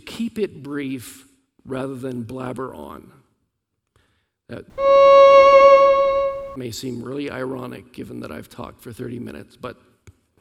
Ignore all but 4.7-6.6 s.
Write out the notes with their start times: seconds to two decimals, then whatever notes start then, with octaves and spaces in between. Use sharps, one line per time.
4.82 C#5